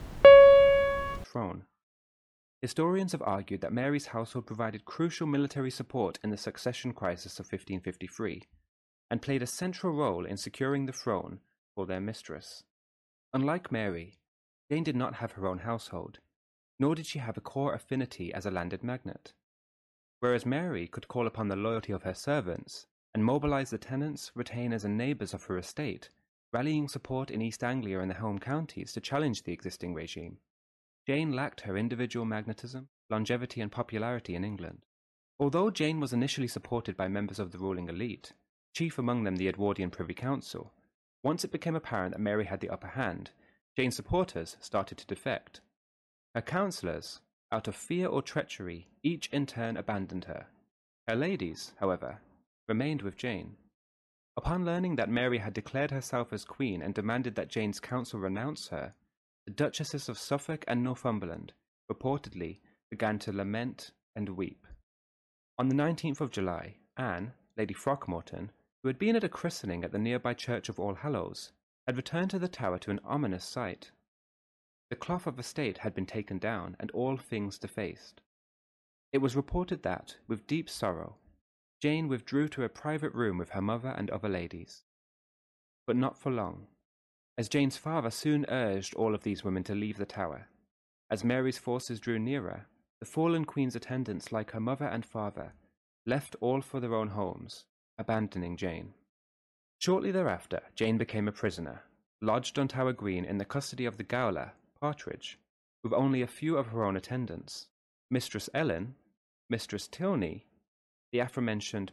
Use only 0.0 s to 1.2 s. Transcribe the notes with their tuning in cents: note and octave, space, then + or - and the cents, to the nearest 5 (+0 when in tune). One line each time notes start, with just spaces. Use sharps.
C#5 +5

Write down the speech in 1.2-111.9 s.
throne. Historians have argued that Mary's household provided crucial military support in the succession crisis of 1553, and played a central role in securing the throne for their mistress. Unlike Mary, Jane did not have her own household, nor did she have a core affinity as a landed magnate. Whereas Mary could call upon the loyalty of her servants and mobilize the tenants, retainers, and neighbors of her estate, rallying support in East Anglia and the home counties to challenge the existing regime, Jane lacked her individual magnetism, longevity, and popularity in England. Although Jane was initially supported by members of the ruling elite, chief among them the Edwardian Privy Council, once it became apparent that Mary had the upper hand, Jane's supporters started to defect. Her counsellors, out of fear or treachery, each in turn abandoned her. Her ladies, however, remained with Jane. Upon learning that Mary had declared herself as queen and demanded that Jane's council renounce her, the Duchesses of Suffolk and Northumberland reportedly began to lament and weep. On the 19th of July, Anne, Lady Throckmorton, who had been at a christening at the nearby church of All Hallows, had returned to the tower to an ominous sight. The cloth of the state had been taken down, and all things defaced. It was reported that, with deep sorrow, Jane withdrew to a private room with her mother and other ladies. But not for long, as Jane's father soon urged all of these women to leave the tower. As Mary's forces drew nearer, the fallen queen's attendants, like her mother and father, left all for their own homes, abandoning Jane. Shortly thereafter, Jane became a prisoner, lodged on Tower Green in the custody of the gaoler, Partridge, with only a few of her own attendants Mistress Ellen, Mistress Tilney, the aforementioned